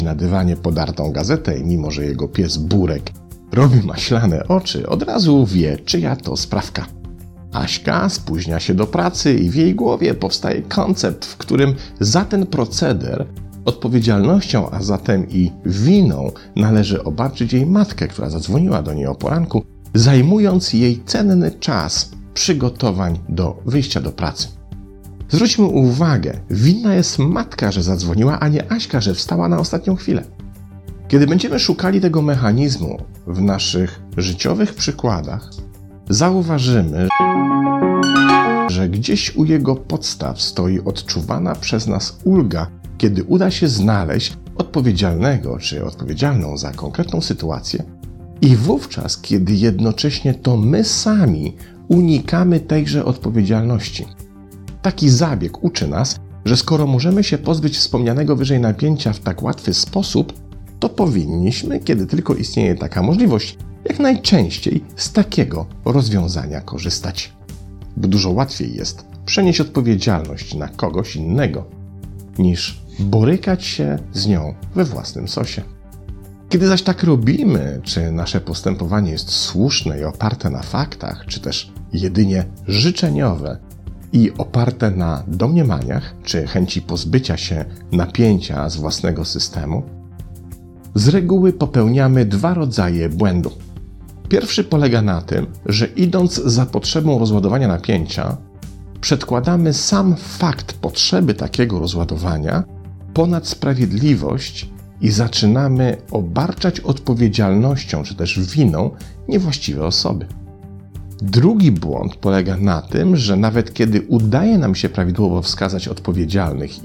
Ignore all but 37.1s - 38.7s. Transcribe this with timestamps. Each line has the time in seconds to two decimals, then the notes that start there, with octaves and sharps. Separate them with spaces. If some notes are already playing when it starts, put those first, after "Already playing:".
Already playing: G#5 C#6
37.20 F#3
37.35 C#3
37.51 C#3
37.66 C#4
37.82 F#3
37.97 C#3
38.03 F#6
38.14 C#3 D#6
38.29 F#4 G#5 C#6
38.45 A#3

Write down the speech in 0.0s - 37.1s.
na dywanie podartą gazetę i mimo, że jego pies Burek robi maślane oczy, od razu wie, czyja to sprawka. Aśka spóźnia się do pracy i w jej głowie powstaje koncept, w którym za ten proceder odpowiedzialnością, a zatem i winą należy obarczyć jej matkę, która zadzwoniła do niej o poranku, zajmując jej cenny czas przygotowań do wyjścia do pracy. Zwróćmy uwagę, winna jest matka, że zadzwoniła, a nie Aśka, że wstała na ostatnią chwilę. Kiedy będziemy szukali tego mechanizmu w naszych życiowych przykładach, zauważymy,